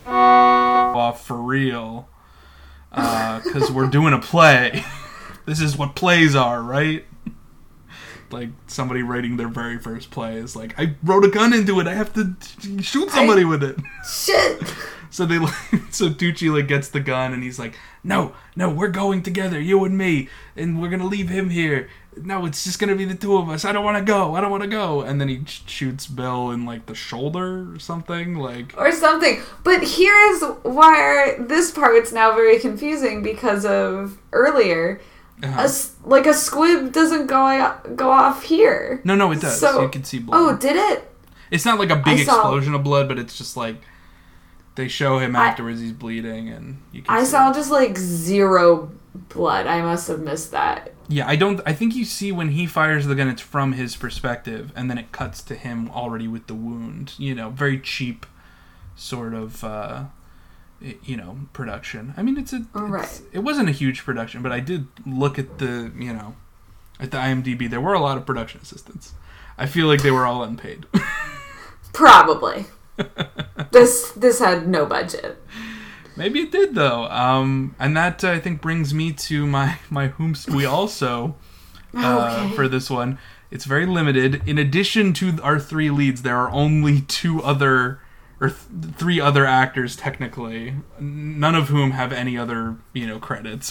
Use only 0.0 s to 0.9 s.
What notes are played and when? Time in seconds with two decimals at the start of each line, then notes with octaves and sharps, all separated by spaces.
0.10 B3 F#4